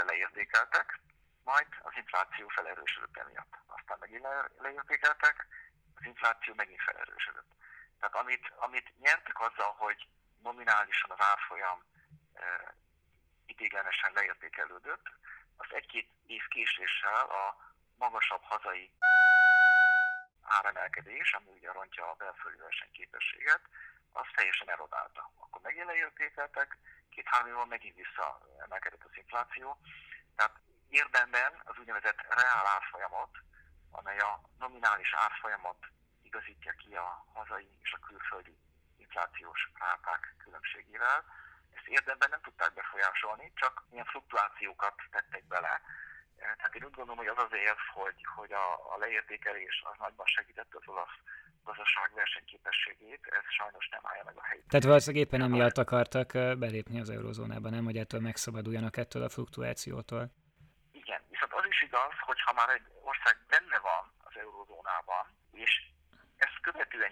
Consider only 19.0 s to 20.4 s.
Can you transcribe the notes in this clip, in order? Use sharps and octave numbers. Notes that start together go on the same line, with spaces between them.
F#5